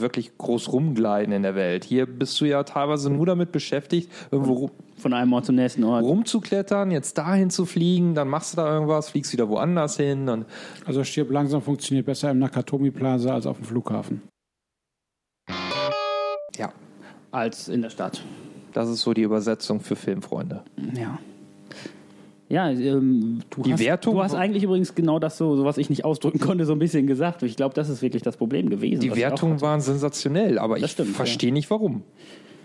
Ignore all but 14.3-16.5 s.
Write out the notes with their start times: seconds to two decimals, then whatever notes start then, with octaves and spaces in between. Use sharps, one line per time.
15.49 F#2 F4
15.71 C#3 B4 D5
15.92 G#4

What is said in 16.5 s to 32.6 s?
ja, Als in der Stadt. das ist so die Übersetzung für Filmfreunde. Ja. Ja, ähm, du, Die hast, Wertung- du hast eigentlich übrigens genau das so, so, was ich nicht ausdrücken konnte, so ein bisschen gesagt. Ich glaube, das ist wirklich das Problem gewesen. Die Wertungen waren sensationell, aber Das ich verstehe nicht warum.